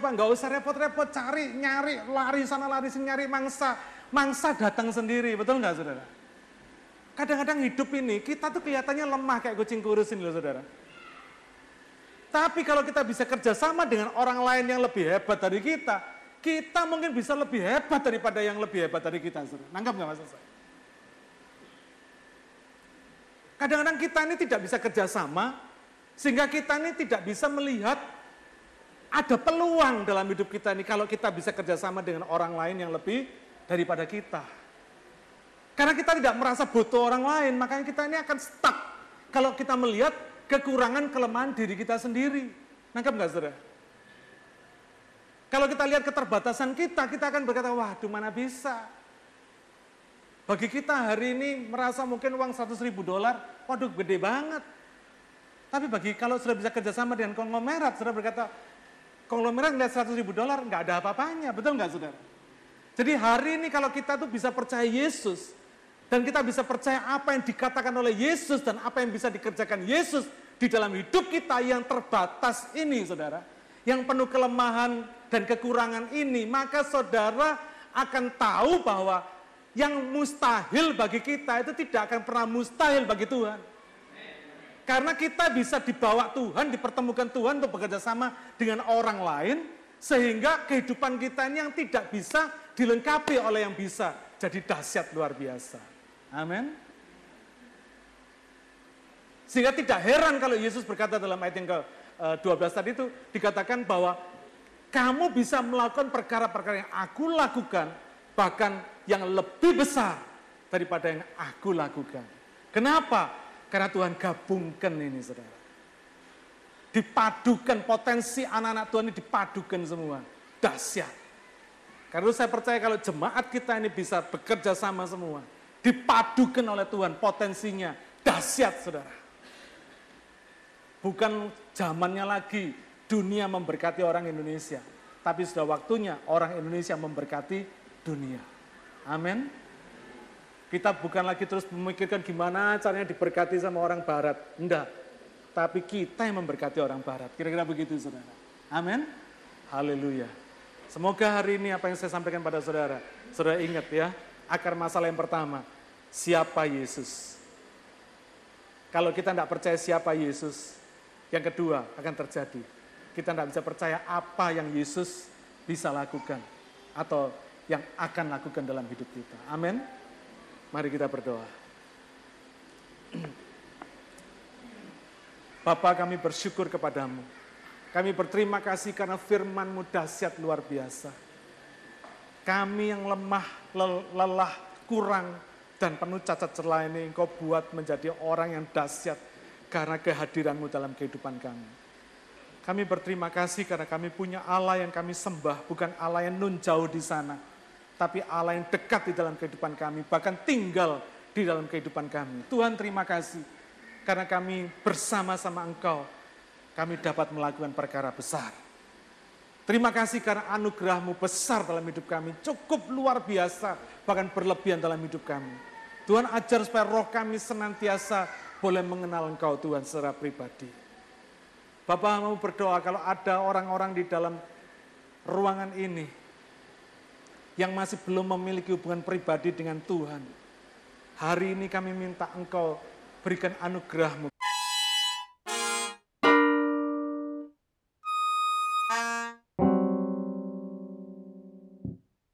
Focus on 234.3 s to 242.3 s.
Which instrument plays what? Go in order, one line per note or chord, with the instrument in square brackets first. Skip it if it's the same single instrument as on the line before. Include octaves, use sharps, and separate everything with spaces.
[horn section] G#5 A5 B5
G#3 A#3 F4 G#4 A#4
[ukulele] D4 A#4 B5
[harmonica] D#6
A#3
[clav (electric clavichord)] F#3 G3 C4 F#4